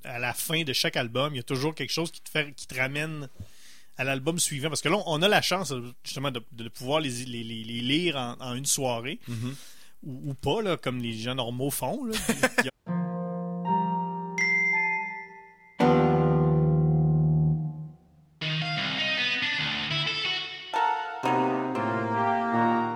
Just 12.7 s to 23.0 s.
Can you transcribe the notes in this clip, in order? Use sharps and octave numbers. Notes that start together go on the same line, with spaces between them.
F3 A#3
G3 G4 A#5
B6 C7
A5 D#7
D#2 F3 B3 D4
D#3
F5
C2
D#4
B3
D4
D2
E4
A4
F#4
A4 A#4 F5 F#5 A5
C3 F#3 A#3 B3 D#4 F#4
A2 C#3 A3 A#3 C4 F4
G4
A#2 D#3 F#4 A#5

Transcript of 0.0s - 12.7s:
à la fin de chaque album, il y a toujours quelque chose qui te, fait, qui te ramène à l'album suivant. Parce que là, on a la chance, justement, de, de pouvoir les, les, les, les lire en, en une soirée. Ou, ou pas, là, comme les gens normaux font, là.